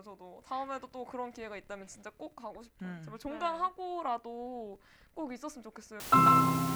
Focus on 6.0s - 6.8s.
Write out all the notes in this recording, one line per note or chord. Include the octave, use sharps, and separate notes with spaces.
C3 E3 C6 E6
C6 E6